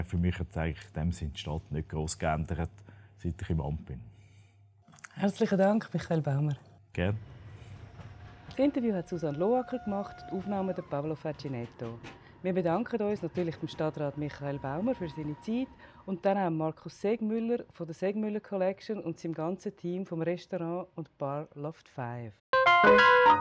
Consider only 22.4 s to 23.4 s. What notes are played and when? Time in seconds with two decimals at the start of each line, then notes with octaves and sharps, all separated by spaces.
22.53 C5
22.66 F5 C6 F6
22.84 G#3 B4 C6 F#6
22.98 B5 F6 G#6
23.26 A#5 D#6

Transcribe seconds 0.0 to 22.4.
Für mich hat eigentlich in dem Sinne die Stadt nicht groß geändert, seit ich im Amt bin. Herzlichen Dank, Michael Baumer. Gerne. Das Interview hat Susanne Loacker gemacht, die Aufnahme der Pablo Facinetto. Wir bedanken uns natürlich dem Stadtrat Michael Baumer für seine Zeit und dann auch Markus Segmüller von der Segmüller Collection und seinem ganzen Team vom Restaurant und Bar Loft 5.